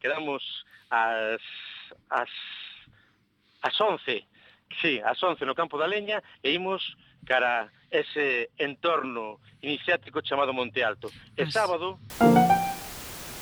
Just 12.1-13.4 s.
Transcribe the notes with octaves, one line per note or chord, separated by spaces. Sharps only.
D3 F3 A#3 F5
F#5
G5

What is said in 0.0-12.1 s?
Quedamos ás, ás, ás 11, sí, ás 11 no Campo da Leña e imos cara ese entorno iniciático chamado Monte Alto. E sábado...